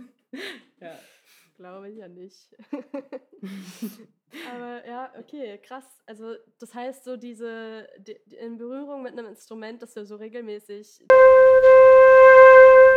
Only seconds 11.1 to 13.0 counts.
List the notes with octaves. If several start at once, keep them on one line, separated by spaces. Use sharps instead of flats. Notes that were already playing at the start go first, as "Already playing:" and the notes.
Already playing: C5
C5